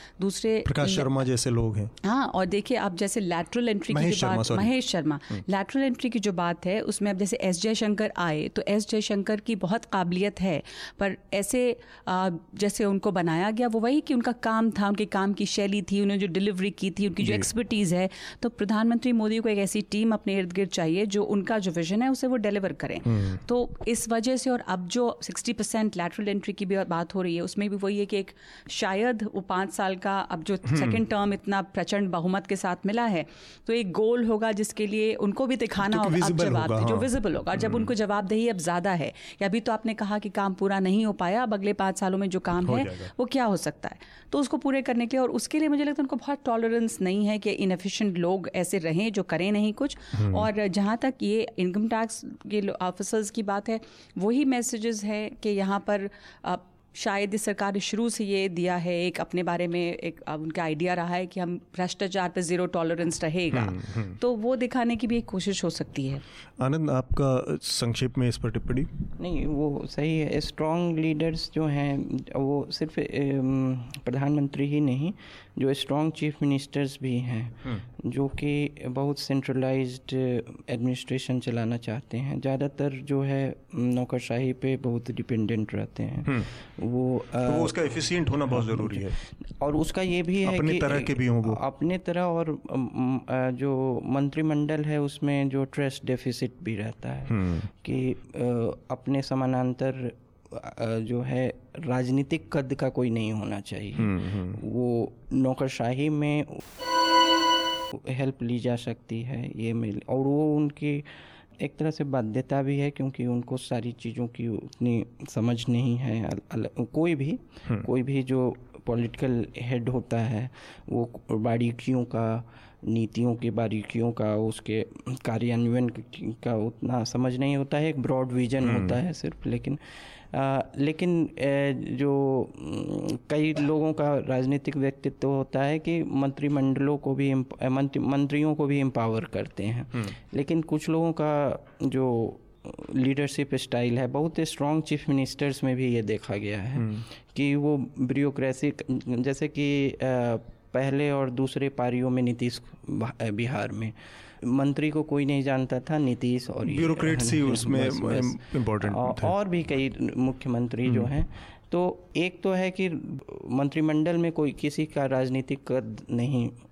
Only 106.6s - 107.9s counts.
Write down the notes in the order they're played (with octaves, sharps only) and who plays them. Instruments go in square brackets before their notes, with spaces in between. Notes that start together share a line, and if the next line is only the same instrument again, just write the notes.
[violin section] E4 C5 B5 F#6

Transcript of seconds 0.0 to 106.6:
दूसरे प्रकाश शर्मा जैसे लोग हैं। हाँ और देखिए आप जैसे लैटरल एंट्री की जो बात महेश शर्मा। लैटरल एंट्री की जो बात है उसमें अब जैसे एस जयशंकर आए तो एस जयशंकर की बहुत काबिलियत है पर ऐसे जैसे उनको बनाया गया वो वही कि उनका काम था उनके काम की शैली थी उन्होंने जो डिलीवरी की थी उनकी जो एक्सपर्टीज़ है तो प्रधानमंत्री मोदी को एक ऐसी टीम अपने इर्द गिर्द चाहिए जो उनका जो विजन है उसे वो डिलीवर करें। तो इस वजह से और अब जो सिक्सटी परसेंट लैटरल एंट्री की भी बात हो रही है उसमें भी वही है कि एक शायद वो पाँच साल का अब जो सेकेंड टर्म इतना प्रचंड बहुमत के साथ मिला है तो एक गोल होगा जिसके लिए उनको भी दिखाना होगा अब जवाब जो विजिबल होगा। और जब उनको जवाबदेही अब ज़्यादा है या अभी तो आपने कहा कि काम पूरा नहीं हो पाया अब अगले पाँच सालों में जो काम है वो क्या हो सकता है? तो उसको पूरे करने के लिए और उसके लिए मुझे लगता है उनको बहुत टॉलरेंस नहीं है कि इनफिशेंट लोग ऐसे रहें जो करें नहीं कुछ। हम्म। और जहाँ तक ये इनकम टैक्स के ऑफिसर्स की बात है वही मैसेजेस है कि यहाँ पर शायद इस सरकार ने शुरू से ये दिया है एक अपने बारे में एक उनका आइडिया रहा है कि हम भ्रष्टाचार पर ज़ीरो टॉलरेंस रहेगा। हम्म, हम्म। तो वो दिखाने की भी एक कोशिश हो सकती है। आनंद आपका संक्षेप में इस पर टिप्पणी? नहीं वो सही है। स्ट्रॉन्ग लीडर्स जो हैं वो सिर्फ़ प्रधानमंत्री ही नहीं जो स्ट्रॉन्ग चीफ मिनिस्टर्स भी हैं हम्म। जो कि बहुत सेंट्रलाइज्ड एडमिनिस्ट्रेशन चलाना चाहते हैं। ज़्यादातर जो है नौकरशाही पे बहुत डिपेंडेंट रहते हैं। वो, आ, तो वो उसका एफिशिएंट होना बहुत ज़रूरी है। और उसका ये भी है अपने तरह के भी हों वो। अपने तरह और जो मंत्रिमंडल है उसमें जो ट्रस्ट डेफिसिट भी रहता है हम्म। कि अपने समानांतर जो है राजनीतिक कद का कोई नहीं होना चाहिए। हम्म, हम्म। वो नौकरशाही में